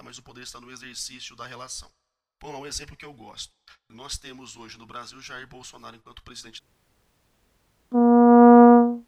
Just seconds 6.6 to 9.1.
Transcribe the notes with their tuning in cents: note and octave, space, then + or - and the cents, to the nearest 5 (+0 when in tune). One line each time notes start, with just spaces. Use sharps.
A#3 +45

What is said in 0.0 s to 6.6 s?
mas o poder está no exercício da relação. Bom, um exemplo que eu gosto. Nós temos hoje no Brasil Jair Bolsonaro enquanto presidente